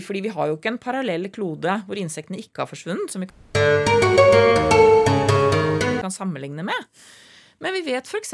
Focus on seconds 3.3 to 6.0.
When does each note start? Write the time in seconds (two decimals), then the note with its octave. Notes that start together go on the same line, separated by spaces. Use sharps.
3.55 D3
3.86 A#4
4.02 F#4
4.18 C#5
4.32 A#3
4.56 D#2
4.71 A4
5.06 C#3
5.29 C#3
5.52 D#3
5.81 B3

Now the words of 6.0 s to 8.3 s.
kan sammenligne med. Men vi vet f.eks.